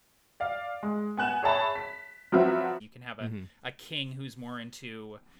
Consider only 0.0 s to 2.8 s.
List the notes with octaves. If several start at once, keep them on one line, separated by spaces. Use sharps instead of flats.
D5 F5
G#3
B3 G#5 F#6 E7
G#4 C#5 E5 A5 B5 E7
B6
F3 F#3 C4 F#4 B4 E5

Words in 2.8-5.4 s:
You can have a, a king who's more into